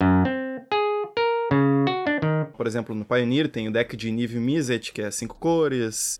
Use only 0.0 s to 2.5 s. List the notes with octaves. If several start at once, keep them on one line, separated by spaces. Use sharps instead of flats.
F#2
C4
G#4
A#4
C#3
F#4
D4
D#3